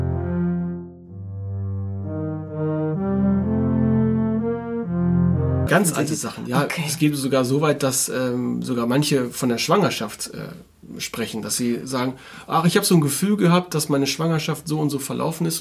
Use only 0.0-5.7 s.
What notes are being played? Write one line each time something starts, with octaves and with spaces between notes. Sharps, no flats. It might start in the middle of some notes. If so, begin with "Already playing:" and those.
Already playing: F2 C3
F3
G2
D#3
D#3
F2 C3 G3
A3
A#3
F2 C3 F3
D#3